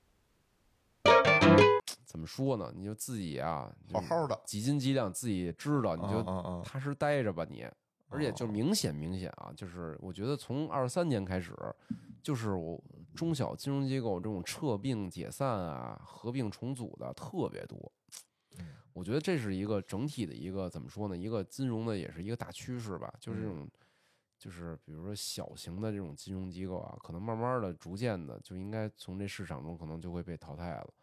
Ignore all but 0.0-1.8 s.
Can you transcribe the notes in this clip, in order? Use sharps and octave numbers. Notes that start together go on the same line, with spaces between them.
C#4 A#4 D5
D#3 D4
G2 E3 F3
G#4 B4